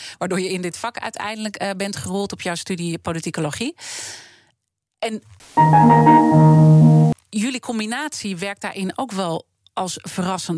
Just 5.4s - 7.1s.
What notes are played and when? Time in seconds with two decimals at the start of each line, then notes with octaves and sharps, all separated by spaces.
5.57 D#3 A#5
5.73 G#5
5.82 A#3
5.89 A#5
6.06 D#4 A#5
6.31 D#3
6.55 D#3
6.80 A#3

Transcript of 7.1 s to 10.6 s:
jullie combinatie werkt daarin ook wel als verrassend.